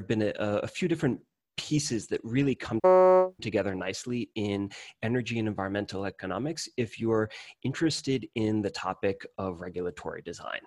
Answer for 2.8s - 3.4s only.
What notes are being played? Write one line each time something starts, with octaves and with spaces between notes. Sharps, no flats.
F#3